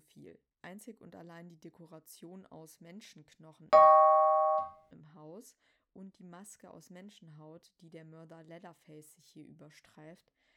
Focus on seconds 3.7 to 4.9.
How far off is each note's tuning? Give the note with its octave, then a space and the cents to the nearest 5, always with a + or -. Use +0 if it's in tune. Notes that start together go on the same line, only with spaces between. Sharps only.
D#5 +0 G5 +0 C#6 +0